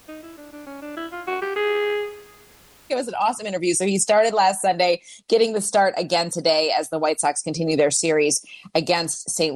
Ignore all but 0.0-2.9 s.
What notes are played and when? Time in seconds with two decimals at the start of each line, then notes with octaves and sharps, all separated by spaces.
0.08 D#4
0.23 E4
0.38 D4
0.52 D4
0.67 C#4
0.82 D4
0.97 E4
1.12 F4
1.27 F#4
1.41 G4
1.56 G#4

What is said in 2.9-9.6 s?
It was an awesome interview. So he started last Sunday, getting the start again today as the White Sox continue their series against St.